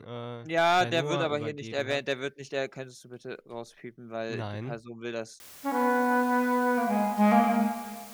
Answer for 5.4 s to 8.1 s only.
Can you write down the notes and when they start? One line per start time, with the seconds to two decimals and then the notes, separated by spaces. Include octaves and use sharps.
5.63 C#4
5.72 B3
6.77 A#3
6.88 G#3
7.16 G#3
7.31 A#3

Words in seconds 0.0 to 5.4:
Äh, Ja, der wird Noah aber hier nicht übergeben erwähnt, der wird nicht, der könntest du bitte rauspiepen, weil Nein. die Person will das